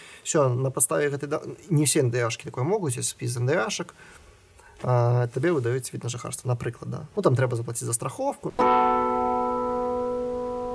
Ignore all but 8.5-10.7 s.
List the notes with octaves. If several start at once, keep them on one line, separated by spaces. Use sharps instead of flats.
B3 F#4 A4